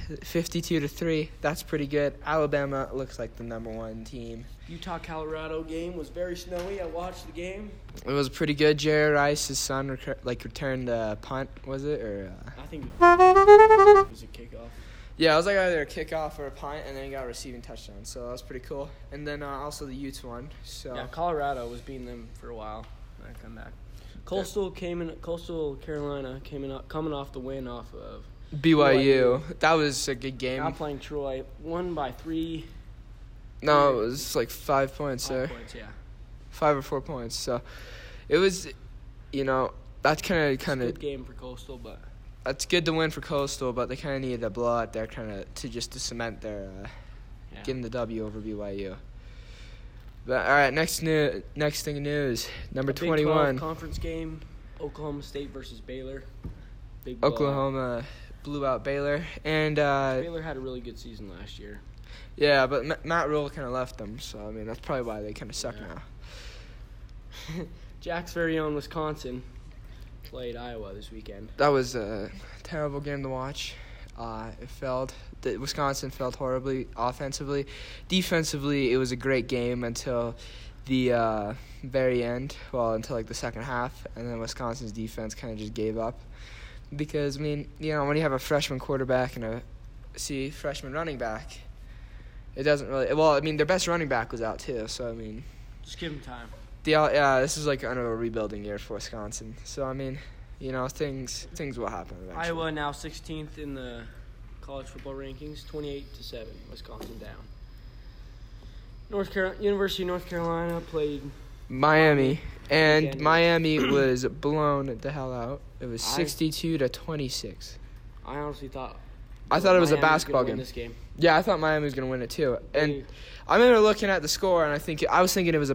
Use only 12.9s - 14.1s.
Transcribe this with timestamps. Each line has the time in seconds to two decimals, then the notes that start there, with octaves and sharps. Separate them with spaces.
13.02 F4
13.19 F#4
13.35 G4
13.47 G#4
13.58 A4
13.69 A4
13.78 G4
13.86 G#4
13.94 G4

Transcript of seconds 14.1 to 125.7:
was a kickoff. Yeah, it was like either a kickoff or a punt, and then he got a receiving touchdown. So that was pretty cool. And then uh, also the Utes won. So Yeah, Colorado was beating them for a while. I come back. Coastal came in. Coastal Carolina came in coming off the win off of BYU, that was a good game. now playing Troy. Won by three No, it was like five points five there, points. Yeah, five or four points. So it was, you know, that's kind of kind of good game for Coastal, but that's good to win for Coastal, but they kind of needed a blowout there, kind of to just to cement their uh, yeah. getting the W over BYU. But all right, next new next thing in news, number twenty 12 one. conference game. Oklahoma State versus Baylor. Big blowout. Blew out Baylor, and uh, Baylor had a really good season last year. yeah, but Ma- Matt Rhule kind of left them, so I mean that's probably why they kind of suck Yeah. now. Jack's very own Wisconsin played Iowa this weekend. That was a terrible game to watch. Uh, it failed. The, Wisconsin failed horribly offensively. Defensively, it was a great game until the uh, very end. Well, until like the second half, and then Wisconsin's defense kind of just gave up. Because I mean, you know, when you have a freshman quarterback and a see freshman running back, it doesn't really. Well, I mean, their best running back was out too. So I mean, Just give him time. the uh, yeah, this is like kind of a rebuilding year for Wisconsin. So I mean, you know, things things will happen eventually. Iowa now 16th in the college football rankings, 28 to seven. Wisconsin down. North Carolina, University of North Carolina played. Miami, and Again. Miami was blown the hell out. It was I- sixty-two to twenty-six. I honestly thought. I thought it was a Miami gonna basketball game. This game. Yeah, I thought Miami was gonna win it too. And I remember looking at the score, and I think I was thinking it was a